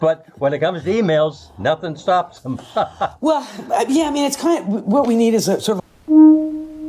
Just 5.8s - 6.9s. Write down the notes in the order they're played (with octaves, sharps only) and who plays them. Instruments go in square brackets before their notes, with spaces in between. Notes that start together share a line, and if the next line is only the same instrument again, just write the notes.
[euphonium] D#4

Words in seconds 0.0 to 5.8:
but when it comes to emails, nothing stops them. well, uh, yeah, I mean, it's kind of what we need is a sort of